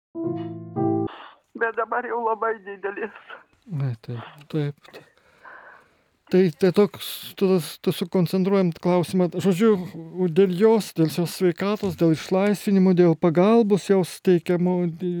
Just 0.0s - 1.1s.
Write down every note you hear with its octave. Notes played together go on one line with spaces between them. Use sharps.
E4
A2 E3 F4
A2 E3 G4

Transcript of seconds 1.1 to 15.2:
Bet dabar jau labai didelis. Na, taip, taip. taip. Tai, tai toks, tada tada sukoncentruojam klausimą, žodžiu, dėl jos, dėl jos sveikatos, dėl išlaisvinimo, dėl pagalbos jos teikiamo